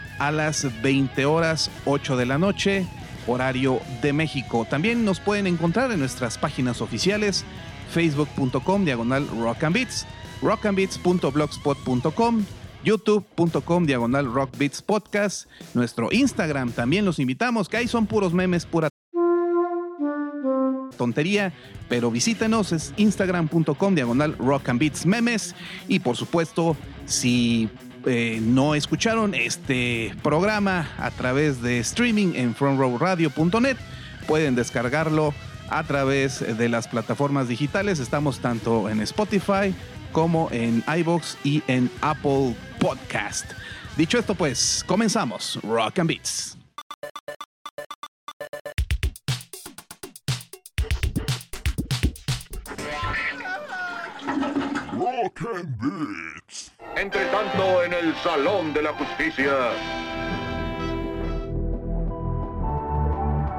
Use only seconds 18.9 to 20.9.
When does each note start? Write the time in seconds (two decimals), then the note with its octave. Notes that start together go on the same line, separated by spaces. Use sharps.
19.14 F4
19.99 D4
20.41 C4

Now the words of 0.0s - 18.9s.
a las 20 horas 8 de la noche horario de México. También nos pueden encontrar en nuestras páginas oficiales facebook.com diagonal rock and beats, rockandbeats.blogspot.com, youtube.com diagonal rockbeats podcast, nuestro Instagram también los invitamos, que ahí son puros memes, pura